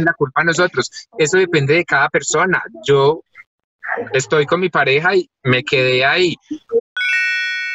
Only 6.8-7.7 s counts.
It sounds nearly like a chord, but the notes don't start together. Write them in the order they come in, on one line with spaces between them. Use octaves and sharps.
F#6 C#7 D7 E7 A#6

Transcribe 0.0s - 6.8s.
la culpa a nosotros, eso depende de cada persona, yo estoy con mi pareja y me quedé ahí,